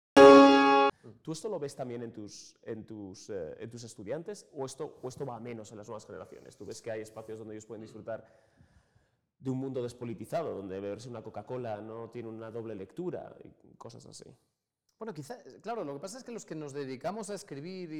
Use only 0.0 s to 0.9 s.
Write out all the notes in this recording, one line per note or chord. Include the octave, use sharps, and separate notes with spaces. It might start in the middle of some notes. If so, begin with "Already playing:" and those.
C#4 G#4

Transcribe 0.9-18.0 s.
Mm. ¿Tú esto lo ves también en tus, en tus, eh, en tus estudiantes o esto, o esto va a menos en las nuevas generaciones? ¿Tú ves que hay espacios donde ellos pueden disfrutar de un mundo despolitizado, donde beberse una Coca-Cola no tiene una doble lectura y cosas así? Bueno, quizá, claro, lo que pasa es que los que nos dedicamos a escribir y